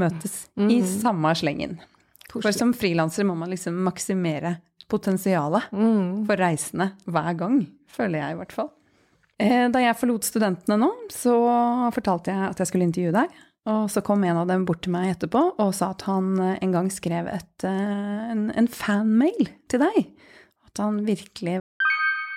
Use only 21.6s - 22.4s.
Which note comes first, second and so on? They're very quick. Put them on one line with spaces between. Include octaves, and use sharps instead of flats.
G6 D#6 C#7